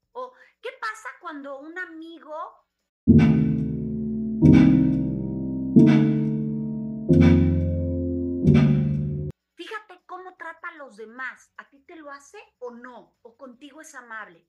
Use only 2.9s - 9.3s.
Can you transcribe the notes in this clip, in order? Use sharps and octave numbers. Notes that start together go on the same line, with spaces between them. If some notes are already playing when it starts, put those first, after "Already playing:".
D2 C3 D#3 A3
C2 C3 D#3 A#3 D#4
D3 A3 D#4
F2 D#3 A#3
D2 D3 G3 A#3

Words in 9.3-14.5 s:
fíjate cómo trata a los demás, ¿a ti te lo hace o no? ¿O contigo es amable?